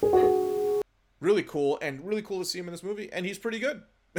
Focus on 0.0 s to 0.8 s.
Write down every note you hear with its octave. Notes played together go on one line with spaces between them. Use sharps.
G#4
F#4
G#4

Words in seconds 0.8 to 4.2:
really cool and really cool to see him in this movie and he's pretty good